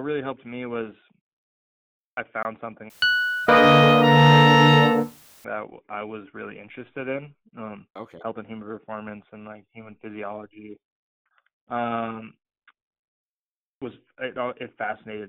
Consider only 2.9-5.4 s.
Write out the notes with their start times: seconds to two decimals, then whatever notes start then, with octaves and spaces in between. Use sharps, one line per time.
3.02 F#6
3.48 D3 G#3 A#3 A#4 B4 D#5
4.03 A4 A#5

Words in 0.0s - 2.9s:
really helped me was I found something